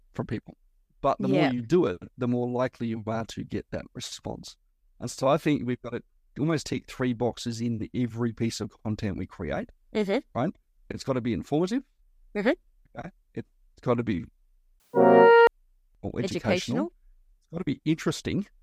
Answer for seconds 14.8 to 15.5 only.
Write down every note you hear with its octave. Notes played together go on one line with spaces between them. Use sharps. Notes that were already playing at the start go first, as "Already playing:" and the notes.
C3 F#3 A#3 A#4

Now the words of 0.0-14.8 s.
from people, but the Yeah. more you do it, the more likely you are to get that response. And so I think we've got to almost tick three boxes in every piece of content we create. Mhm. It's got to be informative. Mhm. Okay. It's got to be